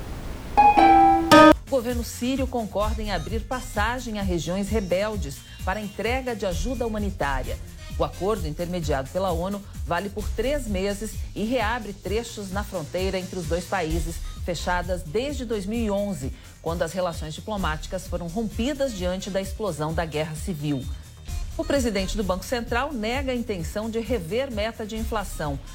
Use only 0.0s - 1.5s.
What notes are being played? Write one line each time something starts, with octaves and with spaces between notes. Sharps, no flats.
G#5
E4 G5
D#4 D5